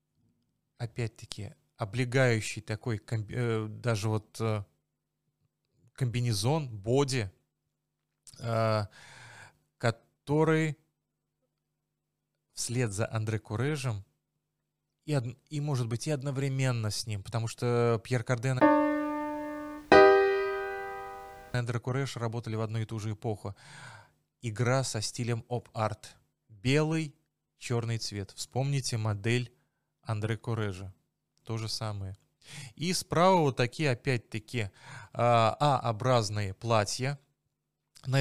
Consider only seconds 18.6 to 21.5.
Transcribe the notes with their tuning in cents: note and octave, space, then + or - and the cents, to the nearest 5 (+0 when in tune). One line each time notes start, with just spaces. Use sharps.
D4 +25 C#5 +0
G4 +5 B4 +0 D#5 +0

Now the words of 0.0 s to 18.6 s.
опять-таки облегающий такой, даже вот комбинезон, боди, который вслед за Андре Курежем и, и, может быть, и одновременно с ним, потому что Пьер Карден